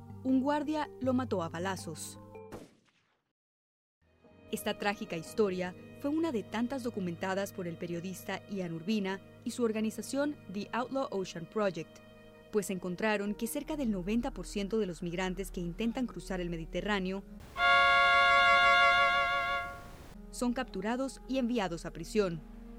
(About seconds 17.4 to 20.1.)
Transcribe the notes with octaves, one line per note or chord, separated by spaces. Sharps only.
C#5 F5